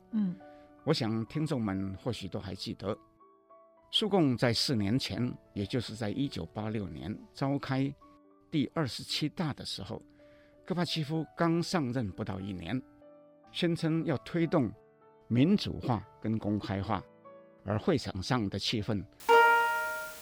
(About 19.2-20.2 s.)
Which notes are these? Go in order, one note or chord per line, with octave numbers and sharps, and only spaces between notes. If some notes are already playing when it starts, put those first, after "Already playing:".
A#4 D#5